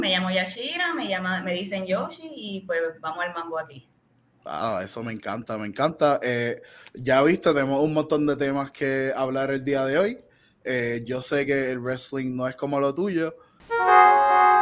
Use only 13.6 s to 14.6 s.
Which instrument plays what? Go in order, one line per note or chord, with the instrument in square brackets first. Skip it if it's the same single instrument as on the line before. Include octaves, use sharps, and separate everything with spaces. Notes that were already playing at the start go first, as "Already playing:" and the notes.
[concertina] A#4
F#4
G#4 C5
C#4
F#4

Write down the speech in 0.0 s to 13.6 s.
Me llamo Yashira, me, llama, me dicen Yoshi y pues vamos al mambo aquí. Ah, eso me encanta, me encanta. ya viste, tenemos un montón de temas que hablar el día de hoy. Eh, yo sé que el wrestling no es como lo tuyo,